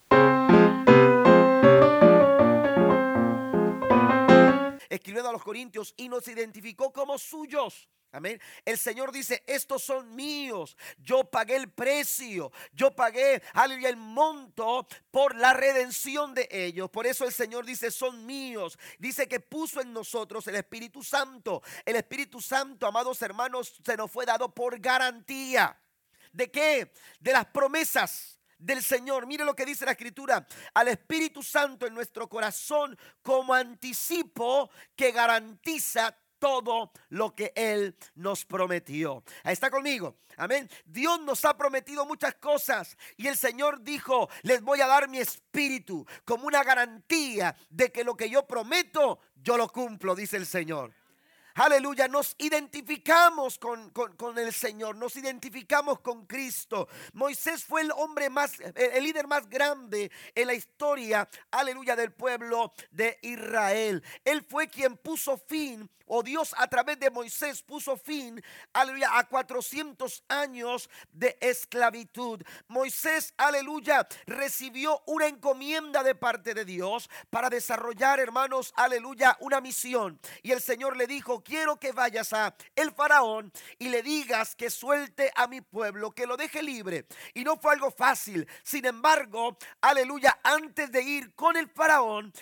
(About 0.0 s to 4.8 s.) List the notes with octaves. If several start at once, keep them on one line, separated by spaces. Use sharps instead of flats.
C#3 C4 C5
F3 G#3
C3 B3 B4
F3 G#3 C4 C5
C3 C#4 C#5
C#5
D4 D5
F3 G#3 D4 D5
C#4 C#5
A#2 D4 D5
C#4 C#5
F3 G#3
C4 C5
A#2
F3 G#3
C5
A#2 B3 B4
C4 C5
F3 G#3 C4 C5
C#4 C#5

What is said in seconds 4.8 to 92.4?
escribiendo a los Corintios y nos identificó como suyos. Amén. El Señor dice, estos son míos. Yo pagué el precio. Yo pagué, aleluya, el monto por la redención de ellos. Por eso el Señor dice, son míos. Dice que puso en nosotros el Espíritu Santo. El Espíritu Santo, amados hermanos, se nos fue dado por garantía. ¿De qué? De las promesas del Señor. Mire lo que dice la Escritura. Al Espíritu Santo en nuestro corazón como anticipo que garantiza todo lo que Él nos prometió. Ahí está conmigo. Amén. Dios nos ha prometido muchas cosas y el Señor dijo, les voy a dar mi espíritu como una garantía de que lo que yo prometo, yo lo cumplo, dice el Señor. Aleluya, nos identificamos con, el Señor, nos identificamos con Cristo. Moisés fue el hombre más, el líder más grande en la historia, aleluya, del pueblo de Israel. Él fue quien puso fin, o Dios a través de Moisés puso fin, aleluya, a 400 años de esclavitud. Moisés, aleluya, recibió una encomienda de parte de Dios para desarrollar, hermanos, aleluya, una misión. Y el Señor le dijo, quiero que vayas a el faraón y le digas que suelte a mi pueblo, que lo deje libre. Y no fue algo fácil. Sin embargo, aleluya, antes de ir con el faraón,